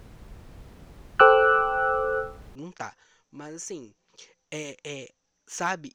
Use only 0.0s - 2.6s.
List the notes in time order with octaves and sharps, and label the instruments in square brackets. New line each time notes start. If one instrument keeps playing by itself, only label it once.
[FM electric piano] A4 C5 G5 D6 E6 F#6